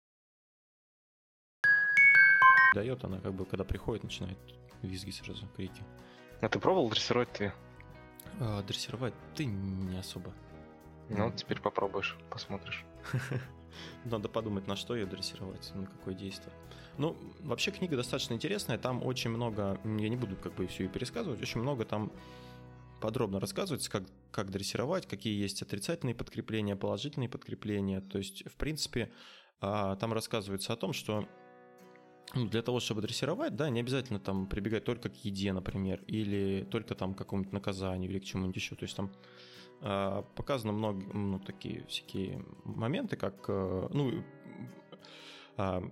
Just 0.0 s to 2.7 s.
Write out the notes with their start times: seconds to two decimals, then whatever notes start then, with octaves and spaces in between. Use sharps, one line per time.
1.64 G#6
1.97 C#7
2.15 G6
2.42 C6
2.57 A#6